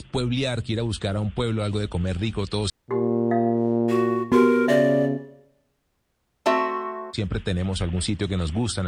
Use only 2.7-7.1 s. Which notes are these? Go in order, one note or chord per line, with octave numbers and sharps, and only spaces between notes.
A#2 G4
F5
F#4
B3 F#4 G4 A#4
C#3 D5 E5
A3 C4 F#4 E5